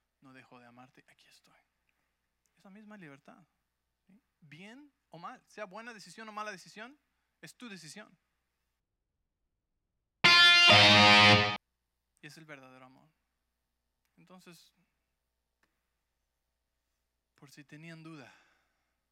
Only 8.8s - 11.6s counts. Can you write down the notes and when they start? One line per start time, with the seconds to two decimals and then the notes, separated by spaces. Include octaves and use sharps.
10.26 F4
10.70 G#2 D#5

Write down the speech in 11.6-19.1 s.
Y es el verdadero amor. Entonces, por si tenían duda,